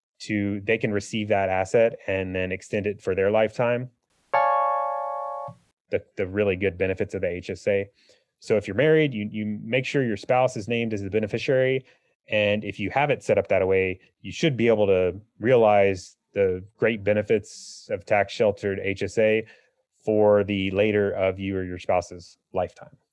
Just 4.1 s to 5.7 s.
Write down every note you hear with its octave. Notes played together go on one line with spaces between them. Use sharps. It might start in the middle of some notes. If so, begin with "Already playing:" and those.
C#5 D5 F5 G#5 A5 C#6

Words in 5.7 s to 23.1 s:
The the really good benefits of the HSA. So if you're married, you you make sure your spouse is named as the beneficiary. And if you have it set up that way, you should be able to realize the great benefits of tax sheltered HSA for the later of you or your spouse's lifetime.